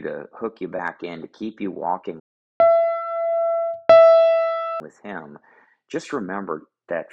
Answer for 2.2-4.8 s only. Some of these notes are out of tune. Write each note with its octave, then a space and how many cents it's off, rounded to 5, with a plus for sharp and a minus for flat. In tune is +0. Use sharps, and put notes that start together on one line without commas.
E5 +25
E5 +0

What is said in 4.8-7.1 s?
with him. Just remember that